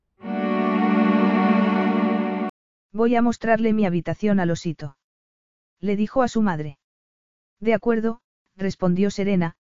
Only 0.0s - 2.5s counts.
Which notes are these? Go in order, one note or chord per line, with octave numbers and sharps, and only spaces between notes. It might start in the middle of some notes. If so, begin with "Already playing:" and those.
G3 A3 A#3 D4 F#4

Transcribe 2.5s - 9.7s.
Voy a mostrarle mi habitación al osito. Le dijo a su madre. De acuerdo, respondió Serena,